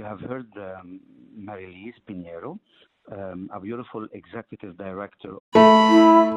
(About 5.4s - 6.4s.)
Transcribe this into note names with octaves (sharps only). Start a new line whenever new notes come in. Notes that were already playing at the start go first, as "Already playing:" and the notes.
A3 B5
E4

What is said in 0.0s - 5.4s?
have heard um, Marilise Pinheiro, um, a beautiful executive director